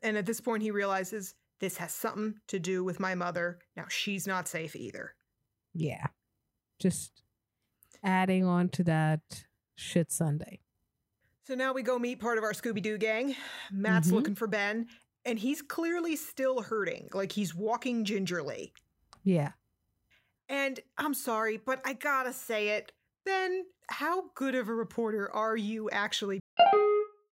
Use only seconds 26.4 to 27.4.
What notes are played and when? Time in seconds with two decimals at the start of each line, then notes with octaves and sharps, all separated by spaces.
26.59 F5
26.66 G5
26.73 G#4